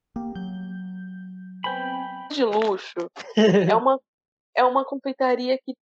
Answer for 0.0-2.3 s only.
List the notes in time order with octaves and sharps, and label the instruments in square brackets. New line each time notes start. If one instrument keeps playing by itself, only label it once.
[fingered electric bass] A#3 [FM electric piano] G4
[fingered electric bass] F#3 [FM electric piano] G6
[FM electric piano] B3 C4 G#5 [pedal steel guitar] G5 B5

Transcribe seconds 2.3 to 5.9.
de luxo. é uma é uma confeitaria que